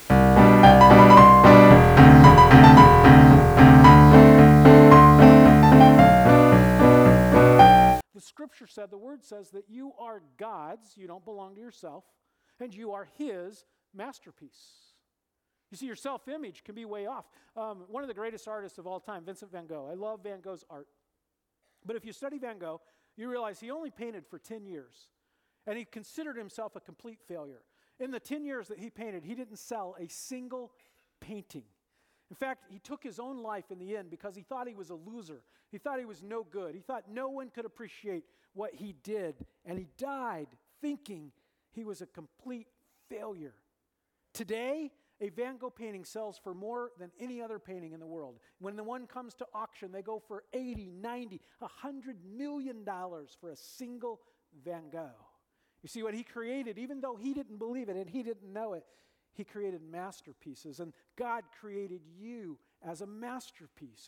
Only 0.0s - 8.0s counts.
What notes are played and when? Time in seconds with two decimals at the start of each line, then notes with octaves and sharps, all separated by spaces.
0.10 C2
0.36 B2 G3 D4
0.63 C2 G5
0.81 B5
0.90 B2 G3 D4
0.99 B5
1.10 B5
1.17 C2 C6
1.44 B2 G3 D4
1.71 E1
1.97 D2 C3
2.24 E1 B5
2.38 B5
2.51 D2 C3
2.64 A5
2.77 E1 B5
3.04 D2 C3
3.31 E1
3.57 D2 C3
3.84 D2 B5
4.11 D3 A3 C4
4.38 D2
4.65 D3 A3 C4
4.91 D2 C6
5.19 D3 A3 C4
5.45 D2
5.63 A5
5.72 D3 A3 C4
5.80 G5
5.98 B1 F5
6.25 B2 B3 D4
6.52 B1
6.79 B2 B3 D4
7.05 B1
7.32 B2 B3 D4
7.59 B1 G5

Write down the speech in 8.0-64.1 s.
The scripture said, the word says that you are God's, you don't belong to yourself, and you are His masterpiece. You see, your self image can be way off. Um, one of the greatest artists of all time, Vincent van Gogh. I love Van Gogh's art. But if you study Van Gogh, you realize he only painted for 10 years. And he considered himself a complete failure. In the 10 years that he painted, he didn't sell a single painting. In fact, he took his own life in the end because he thought he was a loser. He thought he was no good. He thought no one could appreciate what he did. And he died thinking he was a complete failure. Today, a Van Gogh painting sells for more than any other painting in the world. When the one comes to auction, they go for 80, 90, 100 million dollars for a single Van Gogh. You see what he created, even though he didn't believe it and he didn't know it, he created masterpieces. And God created you as a masterpiece.